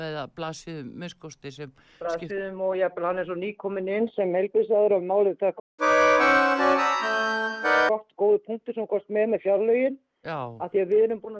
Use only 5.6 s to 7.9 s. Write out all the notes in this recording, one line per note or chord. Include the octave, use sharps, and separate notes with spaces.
D#4 B4 C#5 D6
C#4 C5 F#5 C#6 E6
C#4 F#4 D5 A5
A#5 B5 D#6 E6
A3 G6
D#4 A#4 B4 D5 F#5 G6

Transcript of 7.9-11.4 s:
gott, góðu punktur sem kost með með fjarlögin að því að við erum búin